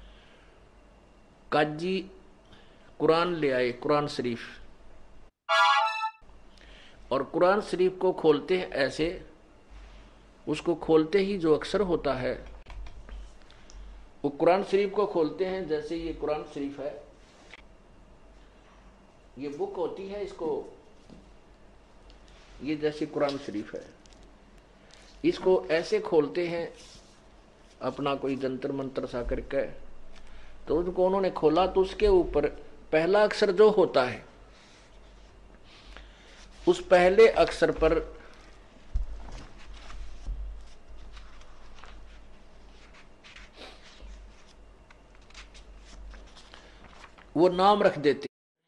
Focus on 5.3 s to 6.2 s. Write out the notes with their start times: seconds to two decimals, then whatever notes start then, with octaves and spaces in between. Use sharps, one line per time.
5.48 E5 G#5 B5 C#6 D6 F6
5.80 A5 E6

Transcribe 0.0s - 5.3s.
काजी कुरान ले आए, कुरान शरीफ।